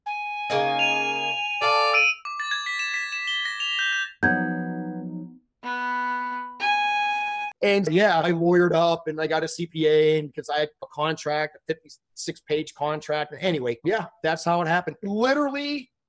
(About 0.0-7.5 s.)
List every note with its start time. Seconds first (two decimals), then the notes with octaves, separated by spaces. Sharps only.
0.06 G#5
0.50 C#3 A#3 D#4
0.79 D#7 F7
1.62 A4 D5 F5
1.93 E6 D7 D#7
2.25 D6
2.40 A6
2.51 G#6
2.66 B6
2.79 E7
2.94 B6
3.12 E7
3.27 G7
3.45 A#6
3.60 F7
3.79 G6
3.93 G6
4.23 F3 F#3 B3 D#4 G6 G#6
5.63 B3
6.60 G#5